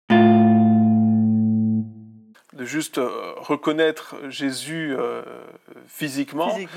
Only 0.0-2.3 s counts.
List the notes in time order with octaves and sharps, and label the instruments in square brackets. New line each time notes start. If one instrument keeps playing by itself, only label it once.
[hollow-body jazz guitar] A2 F4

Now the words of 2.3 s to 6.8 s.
de, juste euh, reconnaître Jésus euh, physiquement,